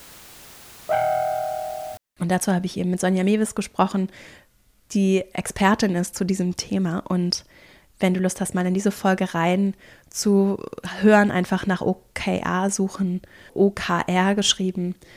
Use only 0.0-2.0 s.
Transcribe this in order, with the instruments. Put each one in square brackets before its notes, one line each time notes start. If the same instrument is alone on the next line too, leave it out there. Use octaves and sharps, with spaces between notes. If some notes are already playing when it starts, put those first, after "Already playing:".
[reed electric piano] D#5 E5 F#5 G5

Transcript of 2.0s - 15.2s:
Und dazu habe ich eben mit Sonja Mewes gesprochen, die Expertin ist zu diesem Thema und wenn du Lust hast, mal in diese Folge rein zu hören, einfach nach OKR suchen, OKR geschrieben